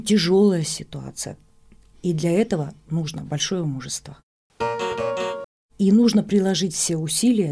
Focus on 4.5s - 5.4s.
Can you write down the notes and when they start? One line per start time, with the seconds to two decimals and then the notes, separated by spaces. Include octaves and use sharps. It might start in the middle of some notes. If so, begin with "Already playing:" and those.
4.60 A#2 A#4
4.80 F#3 A#3
4.90 A#4
4.98 A#2 C#5
5.17 F#3 A#3